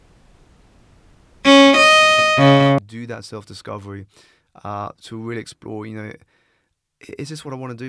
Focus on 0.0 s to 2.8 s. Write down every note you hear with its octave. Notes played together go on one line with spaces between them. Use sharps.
C#4
D#5
C#3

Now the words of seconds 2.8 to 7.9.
do that self discovery, uh, to really explore. You know, is this what I want to do?